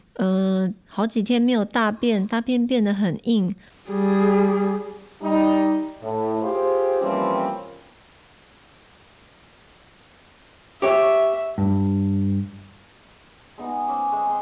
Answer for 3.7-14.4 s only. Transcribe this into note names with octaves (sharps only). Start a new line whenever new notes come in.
G3 G#4
G3 D#4
A2
F4 G4 G#4 C5
E3 F3 G3 A#3 C4 C#4
G4 C#5 E5
G2
G#3 B3 D#4 F#4
C#4 C5 D6
G#3 C5
C4 C6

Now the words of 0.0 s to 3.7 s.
嗯，好几天没有大便，大便变得很硬，